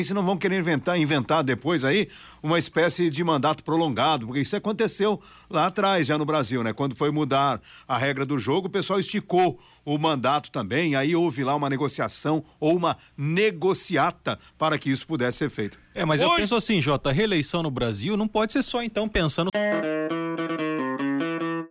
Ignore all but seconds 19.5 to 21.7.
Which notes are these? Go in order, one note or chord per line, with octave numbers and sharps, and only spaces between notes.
G#3
E3
D#3
E3
E3
E3
D#3
C3
C#3
E3
E3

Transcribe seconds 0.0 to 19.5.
se não vão querer inventar, inventar depois aí uma espécie de mandato prolongado, porque isso aconteceu lá atrás, já no Brasil, né? Quando foi mudar a regra do jogo, o pessoal esticou o mandato também, aí houve lá uma negociação ou uma negociata para que isso pudesse ser feito. É, mas Oi. eu penso assim, Jota, reeleição no Brasil não pode ser só então pensando